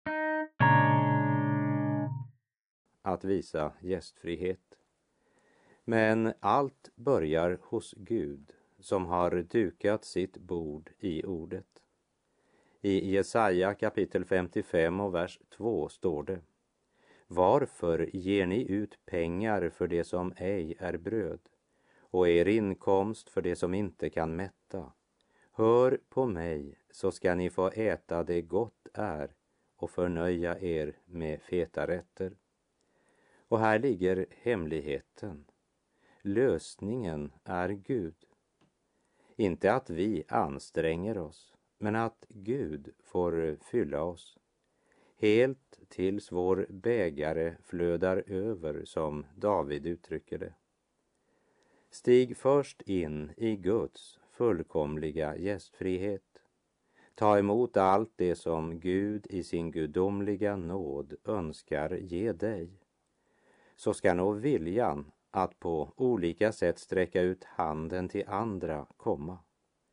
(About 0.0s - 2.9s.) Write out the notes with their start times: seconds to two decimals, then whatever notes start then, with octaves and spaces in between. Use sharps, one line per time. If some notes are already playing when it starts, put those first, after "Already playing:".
0.06 D#4
0.60 A#2 C#3 G#3 D4 C#5 A#5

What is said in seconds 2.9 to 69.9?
att visa gästfrihet. Men allt börjar hos Gud som har dukat sitt bord i ordet. I Jesaja kapitel 55 och vers 2 står det Varför ger ni ut pengar för det som ej är bröd och er inkomst för det som inte kan mätta? Hör på mig så ska ni få äta det gott är och förnöja er med feta rätter. Och här ligger hemligheten. Lösningen är Gud. Inte att vi anstränger oss, men att Gud får fylla oss. Helt tills vår bägare flödar över, som David uttrycker det. Stig först in i Guds fullkomliga gästfrihet. Ta emot allt det som Gud i sin gudomliga nåd önskar ge dig. Så ska nog viljan att på olika sätt sträcka ut handen till andra komma.